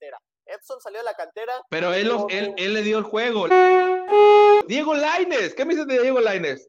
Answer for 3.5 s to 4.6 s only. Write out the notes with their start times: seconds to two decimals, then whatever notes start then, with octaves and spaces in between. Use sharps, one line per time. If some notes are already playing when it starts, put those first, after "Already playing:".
Already playing: F#4
4.10 G#4